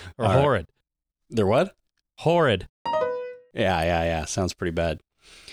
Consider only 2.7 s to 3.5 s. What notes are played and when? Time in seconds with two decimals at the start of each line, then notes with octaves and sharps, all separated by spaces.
2.86 A#5
2.93 D#5
3.01 B4